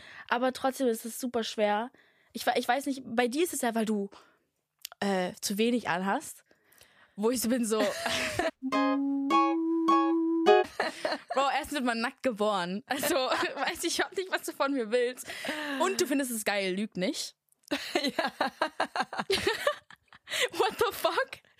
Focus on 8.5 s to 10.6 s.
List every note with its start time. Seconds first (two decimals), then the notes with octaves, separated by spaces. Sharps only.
8.63 C4
8.72 C#4 C5 D#5 G#5
9.30 E4 C#5 G#5 C#6
9.88 C#5 G#5 C#6
10.46 F#4 G#4 D#5 F#5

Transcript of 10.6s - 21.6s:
Bro, erst wird man nackt geboren. Also, weiß ich überhaupt nicht, was du von mir willst. Und du findest es geil, lüg nicht. What the fuck?